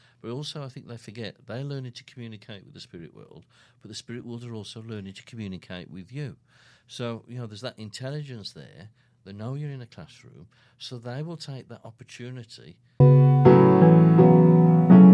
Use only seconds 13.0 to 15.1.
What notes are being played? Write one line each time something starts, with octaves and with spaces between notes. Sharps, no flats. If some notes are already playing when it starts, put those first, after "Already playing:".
Already playing: C#3 B3 F#4 B4
A2 F#3 C#4 F#4 B4
E3
C#3 F#3 B3 F#4
C#3 E3 F#3 A3 C#4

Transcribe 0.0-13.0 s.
But also, I think they forget they're learning to communicate with the spirit world, but the spirit world are also learning to communicate with you. So, you know, there's that intelligence there. They know you're in a classroom, so they will take that opportunity